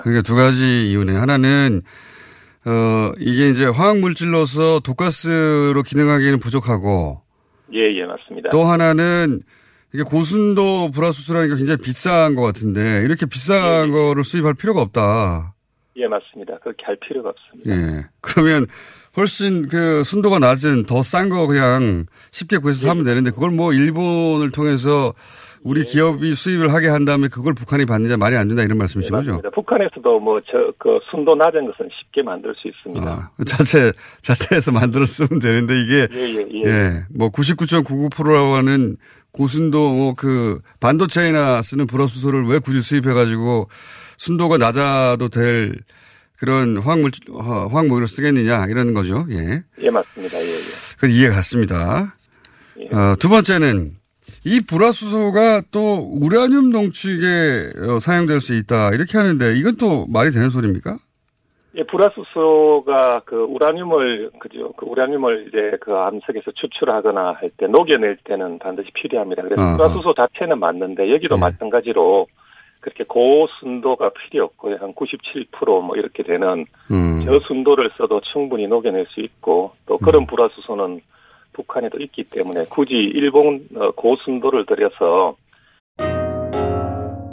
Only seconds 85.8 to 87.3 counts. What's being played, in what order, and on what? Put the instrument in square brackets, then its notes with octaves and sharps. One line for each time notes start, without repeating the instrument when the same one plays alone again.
[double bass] F2 B2 [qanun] G#3 D#4 F#4 [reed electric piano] D#5 D#6
[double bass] F2 G#2 [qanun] A#3 C#4 [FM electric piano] F#4 G#4 E5